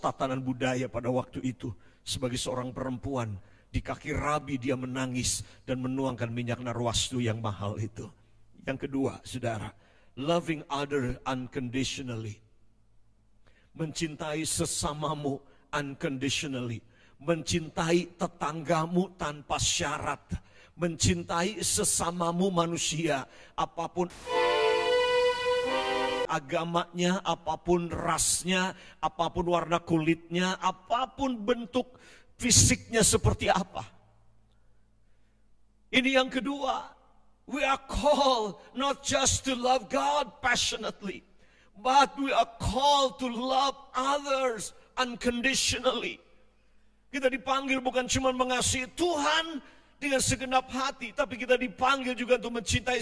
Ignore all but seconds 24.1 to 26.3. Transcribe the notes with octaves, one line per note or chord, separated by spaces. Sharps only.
D4 F4 A4 B4
C4 D#4 G4 B4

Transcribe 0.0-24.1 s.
tatanan budaya pada waktu itu. Sebagai seorang perempuan. Di kaki rabi dia menangis dan menuangkan minyak narwastu yang mahal itu. Yang kedua, saudara. Loving other unconditionally. Mencintai sesamamu unconditionally mencintai tetanggamu tanpa syarat, mencintai sesamamu manusia, apa pun